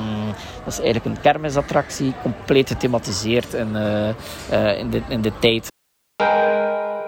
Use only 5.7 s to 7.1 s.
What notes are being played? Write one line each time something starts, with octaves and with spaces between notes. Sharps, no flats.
G#3 A#4 B4 G5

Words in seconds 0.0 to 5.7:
dat is eigenlijk een kermisattractie, compleet gethematiseerd in, uh, uh, in, de, in de tijd.